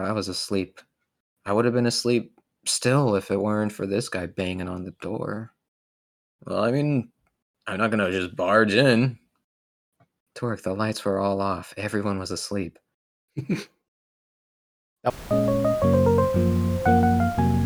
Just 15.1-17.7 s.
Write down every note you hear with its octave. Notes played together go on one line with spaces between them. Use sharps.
A#2 G#3 C#4 D#5
C#5
D#5
F#2 C#3 F#3 A#3 C#5
C5
A#4
C5
F#2 F3 A#3
F#2 F3 A#3 F#5
F#5
F5
F2 C3 F#3 A#3 G#5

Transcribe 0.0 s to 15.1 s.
I was asleep. I would have been asleep still if it weren't for this guy banging on the door. Well, I mean, I'm not gonna just barge in. Torque, the lights were all off. Everyone was asleep. That